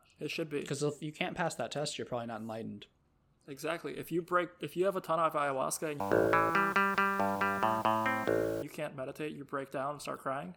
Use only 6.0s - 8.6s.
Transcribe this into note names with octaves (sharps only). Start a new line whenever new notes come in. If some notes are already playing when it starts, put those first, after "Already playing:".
Already playing: G2
A1
E3
G3
G3
G3
G2
G3
A2
A2
C4
A1